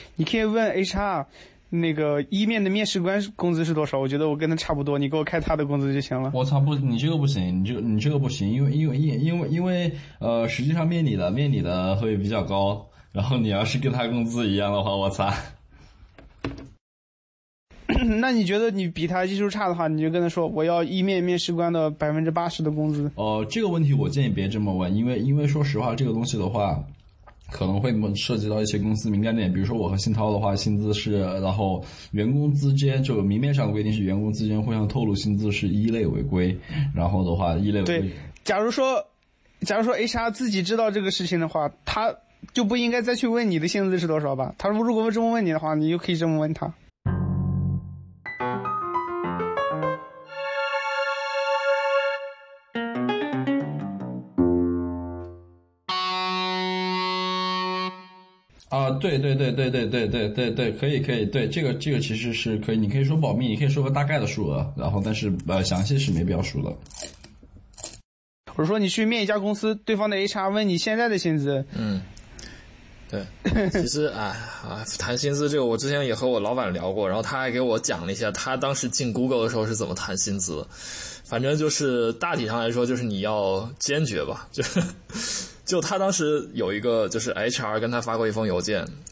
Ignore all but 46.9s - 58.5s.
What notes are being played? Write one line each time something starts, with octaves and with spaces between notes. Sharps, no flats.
F#1 F#2 F3
B6
B2
G3
D#6
F4
B5
F4
F2
A4
C#5
D#3
C5
C#5 A5 F6
A#3
B2
G#4
D4
C3
C#4
D2
G2
B1
F2
F#3 F#4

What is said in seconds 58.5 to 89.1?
啊，对对对对对对对对对，可以可以，对这个这个其实是可以，你可以说保密，你可以说个大概的数额，然后但是呃详细是没必要说的。我说你去面一家公司，对方的 HR 问你现在的薪资，嗯，对，其实啊啊，谈薪资这个，我之前也和我老板聊过，然后他还给我讲了一下他当时进 Google 的时候是怎么谈薪资的。反正就是大体上来说，就是你要坚决吧，就 就他当时有一个就是 HR 跟他发过一封邮件，